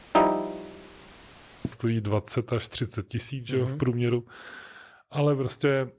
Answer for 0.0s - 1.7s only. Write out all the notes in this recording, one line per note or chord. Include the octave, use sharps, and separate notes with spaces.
F3 G3 D#4 E4